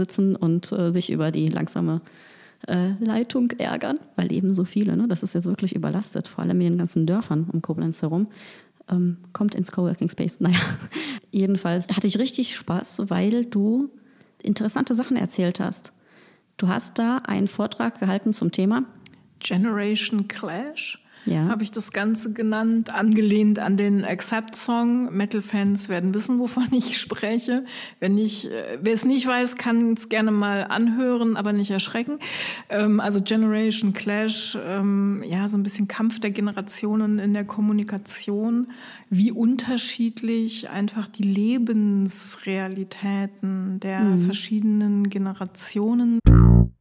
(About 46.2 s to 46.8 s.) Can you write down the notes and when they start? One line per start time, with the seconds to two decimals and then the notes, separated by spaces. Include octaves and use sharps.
46.27 A#1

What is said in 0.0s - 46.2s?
sitzen und äh, sich über die langsame äh, Leitung ärgern, weil eben so viele, ne, das ist jetzt wirklich überlastet, vor allem in den ganzen Dörfern um Koblenz herum ähm, kommt ins Coworking Space. Naja, jedenfalls hatte ich richtig Spaß, weil du interessante Sachen erzählt hast. Du hast da einen Vortrag gehalten zum Thema Generation Clash ja. habe ich das Ganze genannt, angelehnt an den Accept-Song. Metal-Fans werden wissen, wovon ich spreche. Wenn ich, äh, wer es nicht weiß, kann es gerne mal anhören, aber nicht erschrecken. Ähm, also Generation Clash, ähm, ja, so ein bisschen Kampf der Generationen in der Kommunikation, wie unterschiedlich einfach die Lebensrealitäten der mhm. verschiedenen Generationen